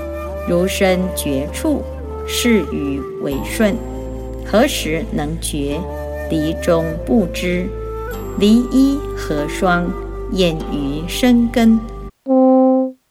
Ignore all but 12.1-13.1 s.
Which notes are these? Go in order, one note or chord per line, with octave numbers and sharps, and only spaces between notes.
C4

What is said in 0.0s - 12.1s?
如身绝处，事于为顺，何时能觉？离中不知，离一合双，验于身根，